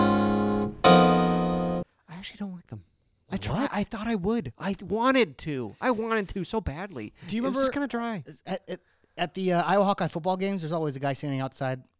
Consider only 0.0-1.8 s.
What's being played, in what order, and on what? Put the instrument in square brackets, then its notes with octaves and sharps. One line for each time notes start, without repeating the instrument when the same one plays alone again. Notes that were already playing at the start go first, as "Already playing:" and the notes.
Already playing: [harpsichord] G#2 D#3 G#3 C#4 F4
F2 F3 B3 D#4 A#4